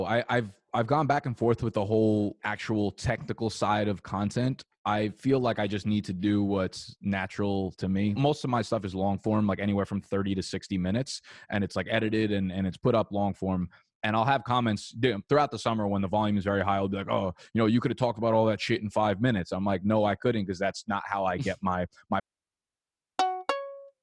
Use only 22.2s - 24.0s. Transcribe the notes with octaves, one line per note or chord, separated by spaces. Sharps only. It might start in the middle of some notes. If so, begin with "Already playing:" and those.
F#4
C#5